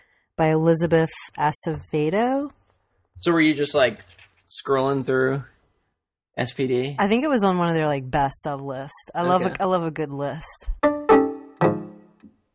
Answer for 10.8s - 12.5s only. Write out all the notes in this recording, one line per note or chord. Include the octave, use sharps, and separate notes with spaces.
D4 D5
C#4 D#4 G4 A4
G#2 F3